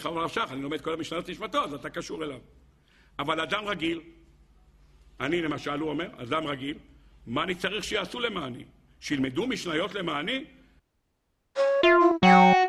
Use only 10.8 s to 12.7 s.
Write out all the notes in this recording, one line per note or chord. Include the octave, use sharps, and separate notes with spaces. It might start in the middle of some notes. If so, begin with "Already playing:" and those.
C#5
F4 E5
E4
F#3 F#4 G5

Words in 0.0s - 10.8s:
חייב הרב שך, אני לומד כל המשניות נשמתו, אז אתה קשור אליו. אבל אדם רגיל, אני למשל, הוא אומר, אדם רגיל, מה אני צריך שיעשו למעני? שילמדו משניות למעני?